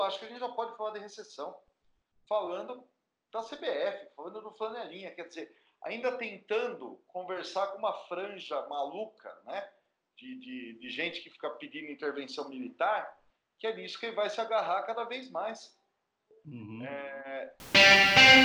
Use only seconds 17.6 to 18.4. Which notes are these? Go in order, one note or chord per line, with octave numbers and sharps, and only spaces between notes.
G3
C4